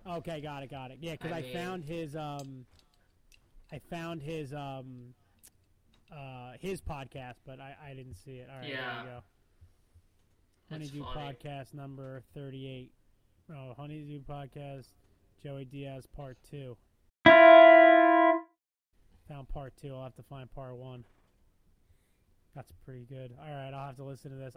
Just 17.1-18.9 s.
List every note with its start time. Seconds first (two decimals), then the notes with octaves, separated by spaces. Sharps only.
17.26 E4 F4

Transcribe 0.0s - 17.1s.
Okay, got it, got it. Yeah, because I, I mean- found his um, I found his um, uh, his podcast, but I, I didn't see it. All right, Yeah. there you go. Honeydew podcast number thirty-eight. Oh, Honeydew podcast, Joey Diaz part two.